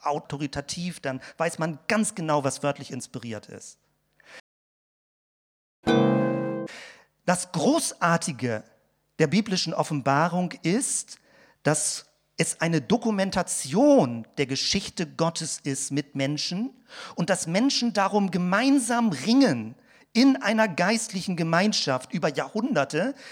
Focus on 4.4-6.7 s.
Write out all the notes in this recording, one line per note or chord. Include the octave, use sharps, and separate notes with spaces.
C#3 E3 G#3 A#3 A#4 C5 G5 D6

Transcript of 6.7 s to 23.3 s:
Das Großartige der biblischen Offenbarung ist, dass es eine Dokumentation der Geschichte Gottes ist mit Menschen und dass Menschen darum gemeinsam ringen in einer geistlichen Gemeinschaft über Jahrhunderte,